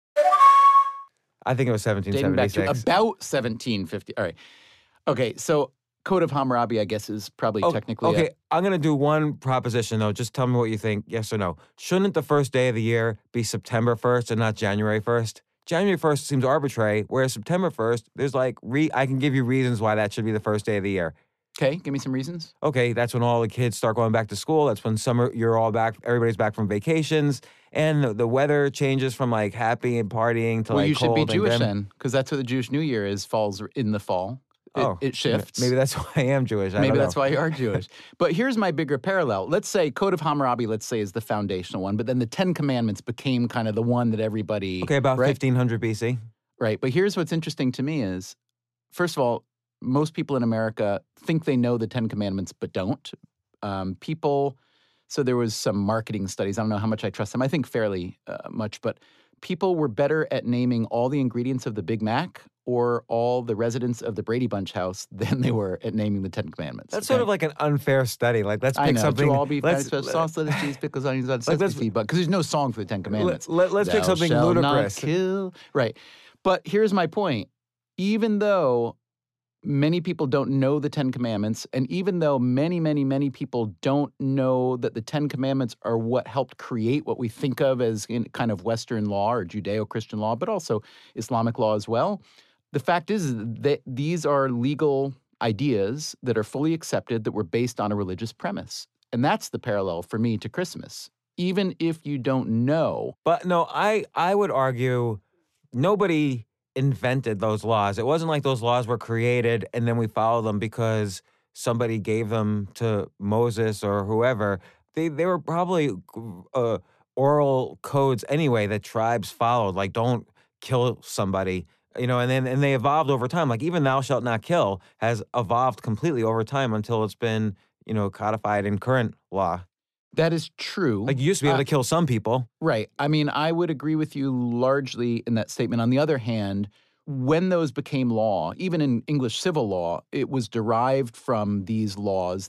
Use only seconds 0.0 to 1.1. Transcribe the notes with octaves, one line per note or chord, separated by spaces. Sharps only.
D5
F#5
D6
C#6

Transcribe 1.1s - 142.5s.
I think it was dating back to 1776. about 1750. All right. Okay, so Code of Hammurabi, I guess, is probably Oh, technically. okay, I'm gonna do one proposition though. Just tell me what you think, yes or no. Shouldn't the first day of the year be September 1st and not January 1st? January 1st seems arbitrary, whereas September 1st, there's like re- I can give you reasons why that should be the first day of the year. okay, give me some reasons. Okay, that's when all the kids start going back to school. That's when summer you're all back. Everybody's back from vacations, and the, the weather changes from like happy and partying to well, like you should be Jewish then, because that's what the Jewish New Year is. Falls in the fall. It, Oh, it shifts. Maybe that's why I am Jewish. I Maybe that's why you are Jewish. but here's my bigger parallel. Let's say Code of Hammurabi, let's say, is the foundational one, but then the Ten Commandments became kind of the one that everybody. Okay, about right? 1500 BC. Right. But here's what's interesting to me is, first of all, most people in America think they know the Ten Commandments, but don't. Um, people, so there was some marketing studies. I don't know how much I trust them. I think fairly uh, much, but people were better at naming all the ingredients of the Big Mac or all the residents of the Brady Bunch house than they were at naming the Ten Commandments. That's okay? sort of like an unfair study. Like let's pick I know. something. To all beef, let's, let's, sauce, lettuce, cheese, pickles, onions, on Like, sesame, but because there's no song for the Ten Commandments. let, us pick something ludicrous. kill. Right. But here's my point. Even though many people don't know the Ten Commandments, and even though many, many, many people don't know that the Ten Commandments are what helped create what we think of as in kind of Western law or Judeo Christian law, but also Islamic law as well, the fact is that these are legal ideas that are fully accepted that were based on a religious premise. And that's the parallel for me to Christmas. Even if you don't know But no, I I would argue nobody invented those laws. It wasn't like those laws were created and then we follow them because somebody gave them to Moses or whoever. They they were probably uh, oral codes anyway that tribes followed. Like don't kill somebody. You know, and then and they evolved over time. Like even "Thou shalt not kill" has evolved completely over time until it's been, you know, codified in current law. That is true. Like you used to be able Uh, to kill some people. Right. I mean, I would agree with you largely in that statement. On the other hand, when those became law, even in English civil law, it was derived from these laws